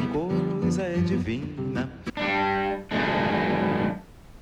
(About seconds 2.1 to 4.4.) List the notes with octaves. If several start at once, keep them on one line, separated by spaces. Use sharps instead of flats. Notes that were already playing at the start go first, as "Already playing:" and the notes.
G3 D4
F#2 D#3 G#3 D4